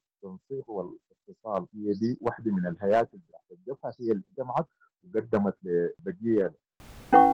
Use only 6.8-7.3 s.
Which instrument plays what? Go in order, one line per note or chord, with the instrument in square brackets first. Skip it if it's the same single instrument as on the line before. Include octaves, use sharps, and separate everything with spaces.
[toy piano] C#4 E4 B4 F#5 C#6